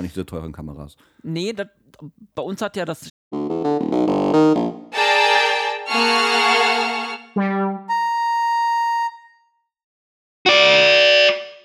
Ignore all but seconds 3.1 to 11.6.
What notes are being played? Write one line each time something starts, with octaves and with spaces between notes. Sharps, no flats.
D2
E2
D3
D#1
B1
G1
D#3
A#1
G#4 A#4 D5 G5 A5
A#3 G#4 F#5 A5 C#6 F6
G3
A#5
F#4 D5